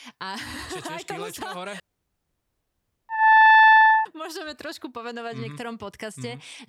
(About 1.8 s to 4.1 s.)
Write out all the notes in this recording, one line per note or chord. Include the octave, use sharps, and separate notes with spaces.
A5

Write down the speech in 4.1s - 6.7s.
môžeme trošku povenovať mm-hmm. v mhm. niektorom podcaste, mm-hmm.